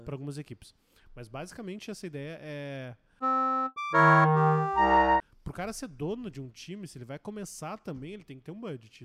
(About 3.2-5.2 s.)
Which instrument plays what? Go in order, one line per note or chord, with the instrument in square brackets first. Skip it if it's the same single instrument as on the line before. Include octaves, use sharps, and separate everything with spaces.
[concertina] C4
D6
[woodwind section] D#3 [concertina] E4 A#4 C#5
[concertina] G4
[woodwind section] C2 A#5